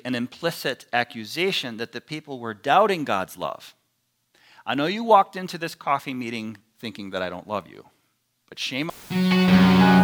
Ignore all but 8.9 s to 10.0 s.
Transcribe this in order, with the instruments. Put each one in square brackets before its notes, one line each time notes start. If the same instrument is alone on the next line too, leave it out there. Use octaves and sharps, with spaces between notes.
[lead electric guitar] F#3
[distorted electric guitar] F#4
[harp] C2 [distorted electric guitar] F#2
[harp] D#5 G#5 F#6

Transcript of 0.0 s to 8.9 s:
an implicit accusation that the people were doubting God's love. I know you walked into this coffee meeting thinking that I don't love you, but shame